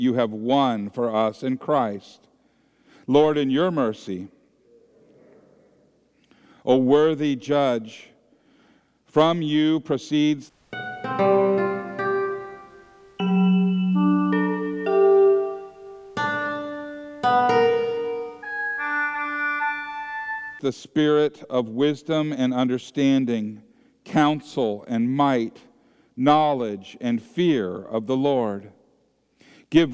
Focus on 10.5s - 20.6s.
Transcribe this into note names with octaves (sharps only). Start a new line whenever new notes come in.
F#5
C4
G3
F4
G4
F#3 E7 F#7
D4
A4
G4 E5
D4
B3
A#4
G#5
D4
D4
A5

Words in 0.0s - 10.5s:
you have won for us in Christ. Lord, in your mercy, O worthy judge, from you proceeds